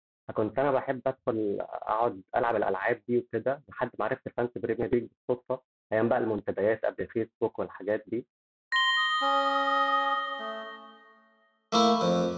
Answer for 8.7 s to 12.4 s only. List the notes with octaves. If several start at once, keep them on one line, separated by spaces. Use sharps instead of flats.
C6 A#6 G7
D#6
C#4
A3
A3 A#3 E4
F2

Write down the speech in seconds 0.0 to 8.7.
فكنت أنا بحب أدخل أقعد ألعب الألعاب دي وكده لحد ما عرفت ال Fantasy Premier League بالصدفة أيام بقى المنتديات قبل فيسبوك والحاجات دي.